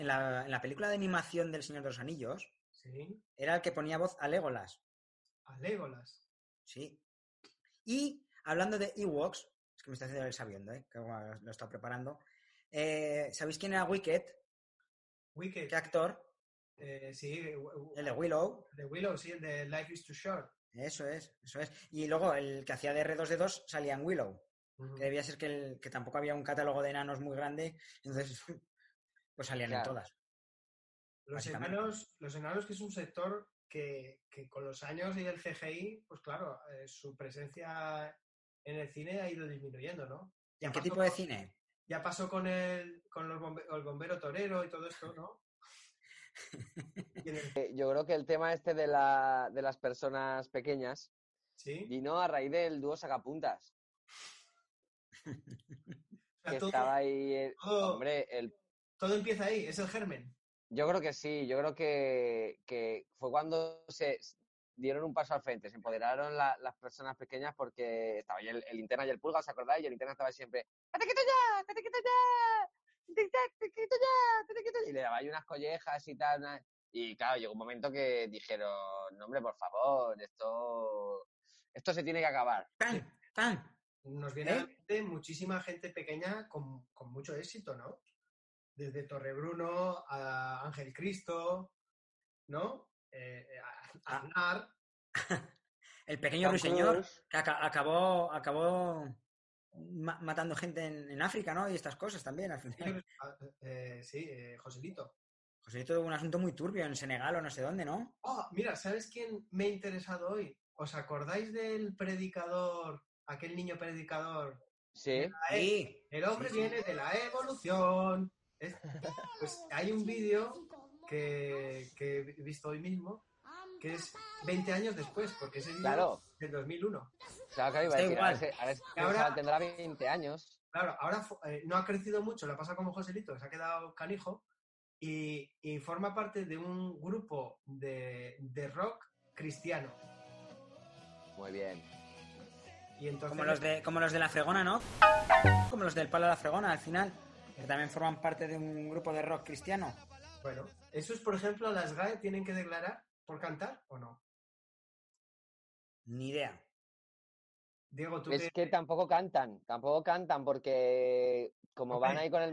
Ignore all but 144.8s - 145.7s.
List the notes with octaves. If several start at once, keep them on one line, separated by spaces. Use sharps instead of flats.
D#5 G#5 A5 D#6 F#6 D#7
E5 F#5 G5 A#5 C6 A6
G2 F#5 A#5